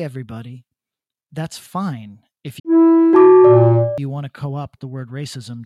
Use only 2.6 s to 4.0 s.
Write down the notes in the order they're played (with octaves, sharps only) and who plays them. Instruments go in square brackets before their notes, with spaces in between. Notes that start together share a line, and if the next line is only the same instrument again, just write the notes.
[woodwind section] E4
[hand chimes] F#4 A5 D6
[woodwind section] A#2 [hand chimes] D5